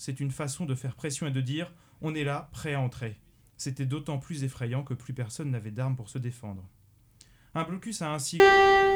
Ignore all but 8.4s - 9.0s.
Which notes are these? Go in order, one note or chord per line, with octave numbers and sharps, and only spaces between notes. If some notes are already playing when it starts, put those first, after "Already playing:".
Already playing: G4